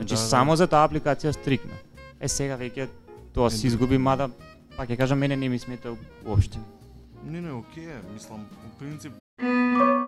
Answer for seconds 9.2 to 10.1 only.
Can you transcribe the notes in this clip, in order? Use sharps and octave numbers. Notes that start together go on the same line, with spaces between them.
B3
D6
C#5 C#6